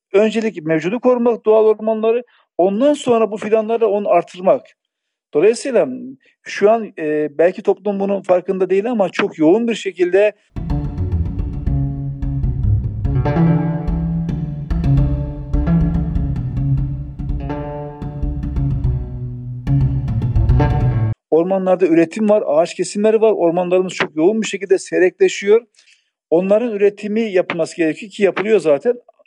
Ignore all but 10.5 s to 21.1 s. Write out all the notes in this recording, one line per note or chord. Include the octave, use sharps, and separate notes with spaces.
E3
D3
E2
F#2
E2
F#2
D3
D3
C#3
C#3
B2
G#2
A2
C#3
B2
D3
E3
D3
E3
D3
E3
C#3
D3
D3
E3
D3
D3
C#3
B2
C#3
D3
D3
D3
C#3
D3
D3
D3
D3
C#3
A2
B2
C#3
B2
A2
B2
A2
B2
D3
D3
B2
A2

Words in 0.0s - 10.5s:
Öncelik mevcudu korumak doğal ormanları, ondan sonra bu fidanları onu artırmak. Dolayısıyla şu an e, belki toplum bunun farkında değil ama çok yoğun bir şekilde